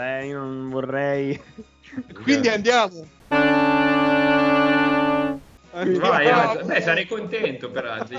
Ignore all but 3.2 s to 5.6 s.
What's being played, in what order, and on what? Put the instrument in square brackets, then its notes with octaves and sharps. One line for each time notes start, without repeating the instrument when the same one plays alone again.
[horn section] D3 C#4 D4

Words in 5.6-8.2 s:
Vai. Beh, sarei contento per Azza.